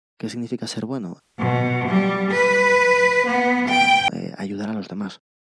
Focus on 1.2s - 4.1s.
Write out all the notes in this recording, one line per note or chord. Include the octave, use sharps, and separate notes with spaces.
B2
G3
B4
B3
G5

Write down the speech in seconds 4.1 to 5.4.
Eh, ayudar a los demás.